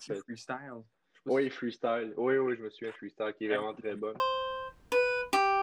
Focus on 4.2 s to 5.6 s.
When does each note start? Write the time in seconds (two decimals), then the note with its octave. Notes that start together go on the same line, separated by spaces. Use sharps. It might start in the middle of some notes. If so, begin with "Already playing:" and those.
Already playing: C5
4.92 B4
5.33 G4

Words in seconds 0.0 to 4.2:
fait. freestyle. Oui, Freestyle. Oui, oui, je me souviens, Freestyle, qui est vraiment très bonne.